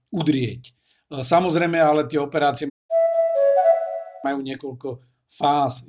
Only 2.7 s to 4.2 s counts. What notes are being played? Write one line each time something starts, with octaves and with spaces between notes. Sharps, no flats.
E5
E5
C#5
F#5
E5